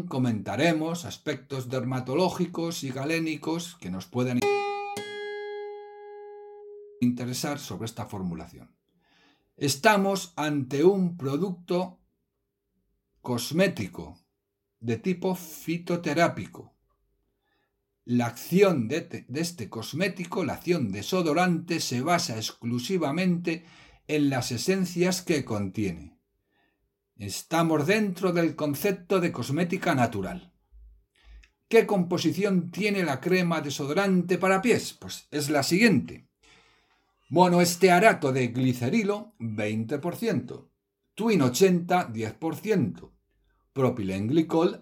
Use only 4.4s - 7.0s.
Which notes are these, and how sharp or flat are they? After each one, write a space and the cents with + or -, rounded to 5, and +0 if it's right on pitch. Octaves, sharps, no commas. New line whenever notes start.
G#4 -40
G#4 -10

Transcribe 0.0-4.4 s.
comentaremos aspectos dermatológicos y galénicos que nos puedan